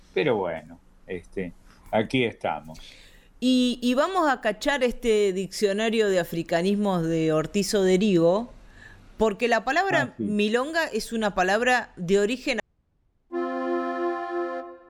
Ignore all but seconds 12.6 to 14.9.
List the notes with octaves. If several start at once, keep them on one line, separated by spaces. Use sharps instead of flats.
C4 F4